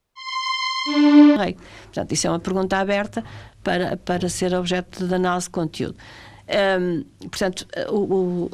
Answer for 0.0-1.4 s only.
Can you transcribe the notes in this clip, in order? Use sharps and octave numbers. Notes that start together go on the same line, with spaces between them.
C6
D4